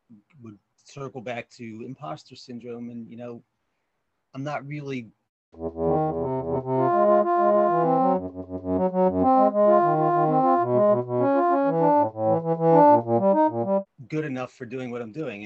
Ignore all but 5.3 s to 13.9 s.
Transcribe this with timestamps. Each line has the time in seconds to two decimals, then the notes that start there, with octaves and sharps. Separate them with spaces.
5.55 E2
5.71 E2
5.86 D#3
6.01 E2
6.16 C3
6.31 E2
6.46 C3
6.62 C3
6.78 F4
6.92 G#3
7.08 F4
7.23 F4
7.38 G#3
7.54 F4
7.68 E3
7.84 C4
7.99 F#3
8.14 F#2
8.30 F#2
8.44 F#2
8.60 F#2
8.75 F#3
8.90 F#3
9.06 F#2
9.21 C4
9.36 G#3
9.52 G#3
9.67 F4
9.82 D#3
9.98 F4
10.13 D#3
10.28 C4
10.43 F4
10.58 B2
10.74 G#3
10.89 B2
11.04 B2
11.20 C#4
11.35 F4
11.50 C#4
11.65 E3
11.80 D4
11.95 A2
12.11 A2
12.26 E3
12.42 E3
12.57 E3
12.72 D4
12.87 A#2
13.03 A#2
13.18 G3
13.33 D#4
13.48 A#2
13.63 G3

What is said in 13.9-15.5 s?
good enough for doing what I'm doing.